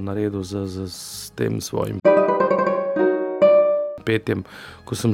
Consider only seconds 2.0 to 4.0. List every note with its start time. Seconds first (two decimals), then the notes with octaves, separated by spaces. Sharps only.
2.05 D#4 G4 B4 D5
2.17 D#5
2.28 B4
2.40 C5
2.50 C#5
2.59 C5
2.66 C#5
2.96 D#4 F#4 A#4
3.42 D5